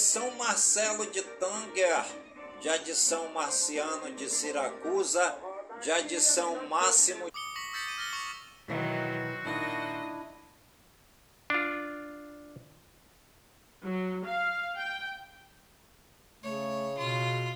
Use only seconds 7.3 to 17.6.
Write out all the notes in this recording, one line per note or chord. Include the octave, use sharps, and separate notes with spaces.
D6 D#6 C#7 G7
C#6 A#6 B6 C#7 F#7 G7
E6 G6 A6 B6 C#7 F#7
B6 D#7
F6 A6 A#6 G7
C#6 D6 B6 C#7 F7 G7
B2 D#3 E3 F#3 C4 F#4 E5
A#2 D#3 D4 E4 D#5
D4 F4
F#3
F5
G5
C#3 A3 C#5
B2 F4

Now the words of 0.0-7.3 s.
São Marcelo de Tanger, dia de São Marciano de Siracusa, dia de São Máximo